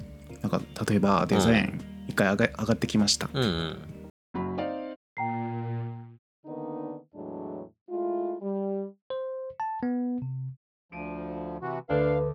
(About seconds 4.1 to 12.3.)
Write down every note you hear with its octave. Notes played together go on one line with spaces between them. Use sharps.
F#1 F#2 F#3 F#4 B5
C4 D#4 D5 F5
A#2 G5 A#5 C7
D3 D#3 A#3 B3 D4 D#4
E2 A2 F#3 G#3 D4
G#3 A3 E4 F4
G3
C5
A5
B3
C3
D2 F3 D7 D#7
C3 E3 F#4
D2 D4 B4 F5